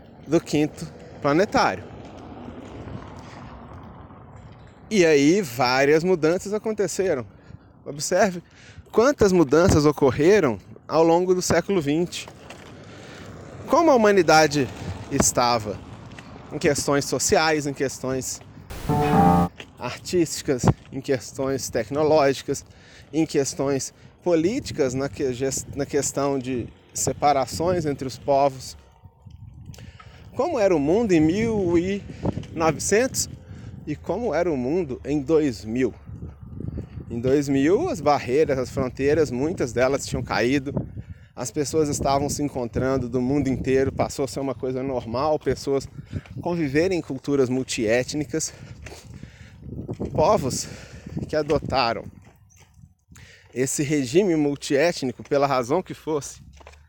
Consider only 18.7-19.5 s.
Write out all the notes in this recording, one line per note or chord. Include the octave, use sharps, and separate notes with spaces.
D3 A4
F2